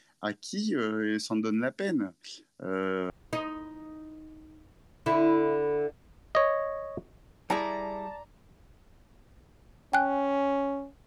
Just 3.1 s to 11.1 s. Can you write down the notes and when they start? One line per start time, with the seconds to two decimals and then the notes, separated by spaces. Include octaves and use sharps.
3.33 D#4
5.06 D3 E4
6.35 C#5 D#5
7.50 G3 E4 G#4 D5 A5 A#5
9.93 C#4 G5 G#5 F#6